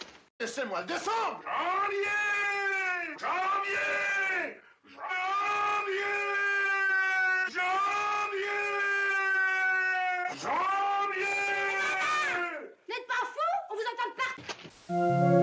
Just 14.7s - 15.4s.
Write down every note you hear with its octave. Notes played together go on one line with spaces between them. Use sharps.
F3 F5
C#3
C#5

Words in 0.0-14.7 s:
Laissez-moi descendre. Janvier Janvier Janvier Janvier Janvier N'êtes pas fou? On vous entend pas